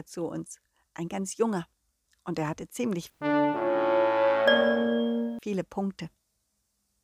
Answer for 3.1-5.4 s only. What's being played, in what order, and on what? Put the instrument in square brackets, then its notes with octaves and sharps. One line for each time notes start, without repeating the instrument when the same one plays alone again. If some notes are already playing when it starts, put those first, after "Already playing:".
[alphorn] D3 [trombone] D4
[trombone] A2 [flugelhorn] C#4 [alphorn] F4
[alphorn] A#3 [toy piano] D5